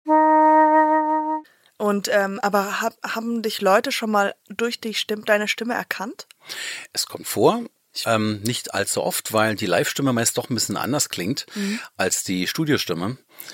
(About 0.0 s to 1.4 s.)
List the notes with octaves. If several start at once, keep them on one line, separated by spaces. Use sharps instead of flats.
D#4